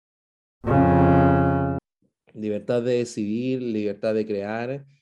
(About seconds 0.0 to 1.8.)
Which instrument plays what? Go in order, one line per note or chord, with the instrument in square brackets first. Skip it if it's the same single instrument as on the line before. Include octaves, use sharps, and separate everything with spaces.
[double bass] F2 C#3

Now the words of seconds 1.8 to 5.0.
libertad de decidir, libertad de crear,